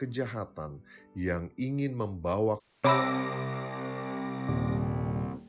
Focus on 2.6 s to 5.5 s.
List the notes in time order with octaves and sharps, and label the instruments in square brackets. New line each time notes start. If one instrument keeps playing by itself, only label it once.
[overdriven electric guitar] C2 [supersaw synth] C3 D6 A#6 [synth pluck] C#5 B5 E6
[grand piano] D#1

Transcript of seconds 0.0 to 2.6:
kejahatan yang ingin membawa